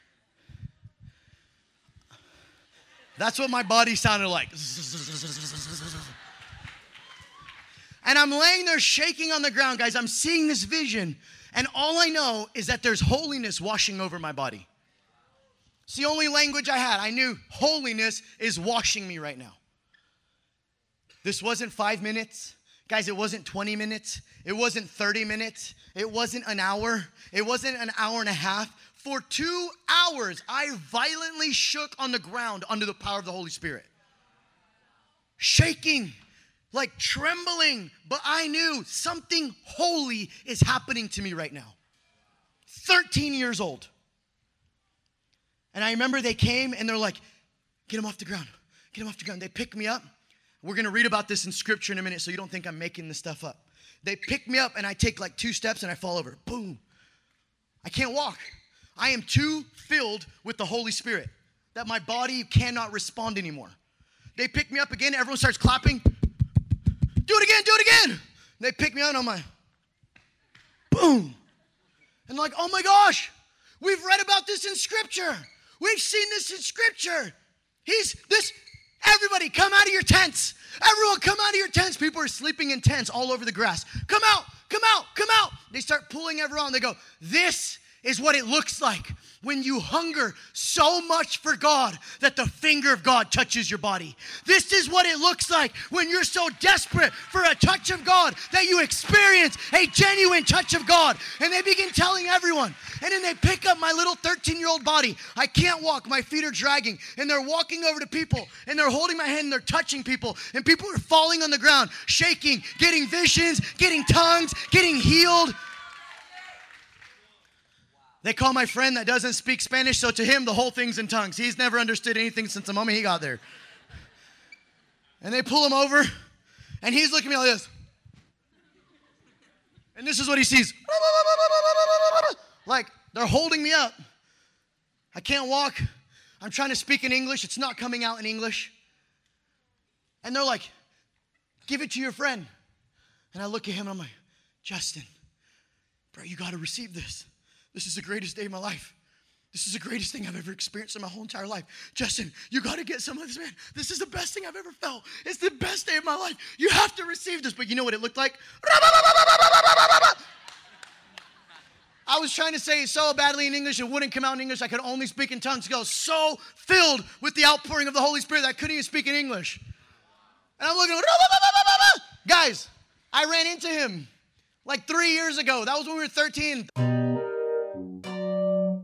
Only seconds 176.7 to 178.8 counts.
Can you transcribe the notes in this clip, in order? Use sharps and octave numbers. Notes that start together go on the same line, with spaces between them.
B2 G3 D#4
A#4
F#2
F#3 D5 A#5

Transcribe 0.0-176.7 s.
That's what my body sounded like. And I'm laying there shaking on the ground, guys. I'm seeing this vision, and all I know is that there's holiness washing over my body. It's the only language I had. I knew holiness is washing me right now. This wasn't five minutes. Guys, it wasn't 20 minutes. It wasn't 30 minutes. It wasn't an hour. It wasn't an hour and a half. For two hours, I violently shook on the ground under the power of the Holy Spirit. Shaking, like trembling, but I knew something holy is happening to me right now. 13 years old. And I remember they came and they're like, get him off the ground, get him off the ground. They picked me up. We're gonna read about this in scripture in a minute so you don't think I'm making this stuff up. They pick me up and I take like two steps and I fall over. Boom. I can't walk. I am too filled with the Holy Spirit that my body cannot respond anymore. They pick me up again, everyone starts clapping. Do it again, do it again. And they pick me up and I'm like, boom. And like, oh my gosh, we've read about this in scripture. We've seen this in scripture. He's this, everybody come out of your tents. Everyone come out of your tents. People are sleeping in tents all over the grass. Come out, come out, come out. They start pulling everyone. They go, this is what it looks like when you hunger so much for God that the finger of God touches your body. This is what it looks like when you're so desperate for a touch of God that you experience a genuine touch of God. And they begin telling everyone. And then they pick up my little 13 year old body. I can't walk, my feet are dragging. And they're walking over to people and they're holding my hand and they're touching people. And people are falling on the ground, shaking, getting visions, getting tongues, getting healed. They call my friend that doesn't speak Spanish, so to him, the whole thing's in tongues. He's never understood anything since the moment he got there. And they pull him over, and he's looking at me like this. And this is what he sees. Like, they're holding me up. I can't walk. I'm trying to speak in English. It's not coming out in English. And they're like, give it to your friend. And I look at him and I'm like, Justin, bro, you got to receive this. This is the greatest day of my life. This is the greatest thing I've ever experienced in my whole entire life. Justin, you got to get some of this, man. This is the best thing I've ever felt. It's the best day of my life. You have to receive this. But you know what it looked like? I was trying to say it so badly in English, it wouldn't come out in English. I could only speak in tongues. I was so filled with the outpouring of the Holy Spirit that I couldn't even speak in English. And I'm looking, guys, I ran into him like three years ago. That was when we were 13.